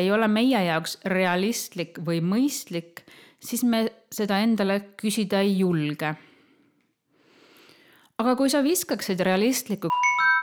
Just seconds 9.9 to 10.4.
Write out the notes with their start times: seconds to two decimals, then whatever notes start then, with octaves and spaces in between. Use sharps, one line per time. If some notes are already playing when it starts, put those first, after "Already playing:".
Already playing: B5
10.03 C#7
10.19 E6 G6